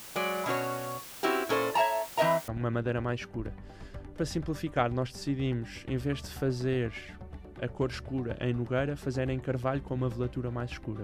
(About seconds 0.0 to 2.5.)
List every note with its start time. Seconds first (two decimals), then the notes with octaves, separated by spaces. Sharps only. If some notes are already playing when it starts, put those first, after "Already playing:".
0.16 F#3 G#3 D5
0.46 B2 C#4 F#4 C#5
1.23 C4 C#4 E4 F#4 G4
1.49 A#2 C#4 A4 C5 D5
1.75 C#5 E5 F#5 A5 A#5
2.17 E3 C4 B4 D#5 E5 A#5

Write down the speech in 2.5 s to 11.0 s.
é uma madeira mais escura. Para simplificar, nós decidimos, em vez de fazer a cor escura em nogueira, fazer em carvalho com uma velatura mais escura.